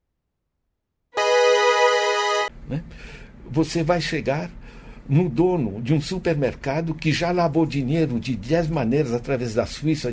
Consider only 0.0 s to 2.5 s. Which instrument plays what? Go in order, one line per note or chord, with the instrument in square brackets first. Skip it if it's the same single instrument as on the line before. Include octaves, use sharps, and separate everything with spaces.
[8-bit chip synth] G#4 D#5 B5 [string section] B4